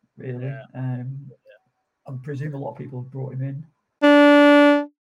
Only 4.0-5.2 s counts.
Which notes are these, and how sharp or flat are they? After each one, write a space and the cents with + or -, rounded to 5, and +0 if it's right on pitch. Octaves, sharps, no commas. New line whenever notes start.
D4 -20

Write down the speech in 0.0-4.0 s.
really. Yeah. Um, I presume a lot of people have brought him in.